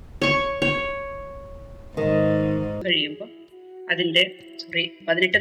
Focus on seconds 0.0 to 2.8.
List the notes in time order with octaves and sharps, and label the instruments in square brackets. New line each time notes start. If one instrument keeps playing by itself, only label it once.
[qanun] C#5 C#6
C#5
[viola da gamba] G#2 [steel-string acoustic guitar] D#3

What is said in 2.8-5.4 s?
കഴിയുമ്പോൾ അതിന്റെ സോറി പതിനെട്ട്